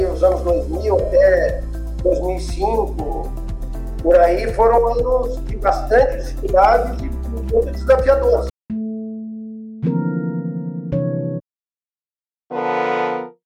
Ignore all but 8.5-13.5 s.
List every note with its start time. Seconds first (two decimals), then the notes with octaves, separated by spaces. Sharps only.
8.70 A3
9.83 D3 E3 F3 A#3 C4 A#4
10.92 C3 E3 G3 D4 C#5
12.52 D3 F3 B3 A4 A#4